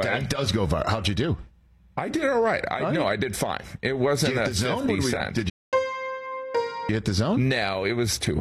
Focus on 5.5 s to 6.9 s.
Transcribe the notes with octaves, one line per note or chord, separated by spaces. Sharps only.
C5
A#4